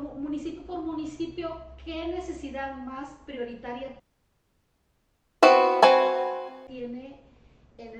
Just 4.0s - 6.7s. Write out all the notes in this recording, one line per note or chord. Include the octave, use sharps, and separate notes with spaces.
B3 C4 E4 F#4 B4
C4 F#4 B4 G#5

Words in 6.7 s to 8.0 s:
tiene en